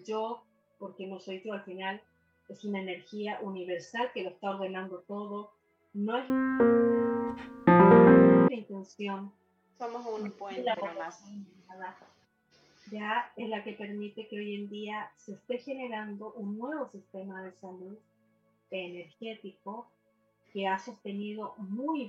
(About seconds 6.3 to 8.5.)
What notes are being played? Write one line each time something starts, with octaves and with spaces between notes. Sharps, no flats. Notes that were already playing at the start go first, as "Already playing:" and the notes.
Already playing: C4
A#3
F3
G3
A#3
C4